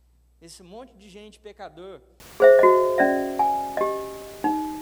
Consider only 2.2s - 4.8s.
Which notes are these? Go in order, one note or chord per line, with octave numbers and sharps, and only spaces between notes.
G#4 C5 E5
F#4 D#5
C#4 D5 E5
G#5
G4 D#5
D#4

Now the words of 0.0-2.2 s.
Esse monte de gente pecador